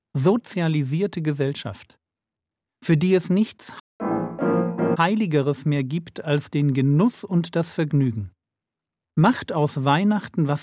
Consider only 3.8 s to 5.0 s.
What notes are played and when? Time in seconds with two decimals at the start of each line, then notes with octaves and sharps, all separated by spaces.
4.00 A#1 A2 E3 A3
4.39 A2 F3 A#3 C#4
4.78 A2 F3 A#3 C#4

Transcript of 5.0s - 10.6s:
Heiligeres mehr gibt als den Genuss und das Vergnügen. Macht aus Weihnachten, was